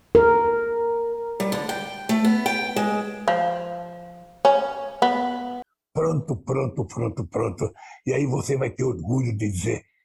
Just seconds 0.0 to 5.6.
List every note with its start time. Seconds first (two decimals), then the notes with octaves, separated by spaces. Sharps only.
0.15 A#4
1.40 G3
1.52 D3
1.69 G5
2.09 A3
2.25 B3
2.46 G5
2.76 G#3
3.28 F3
4.45 C#4
5.02 B3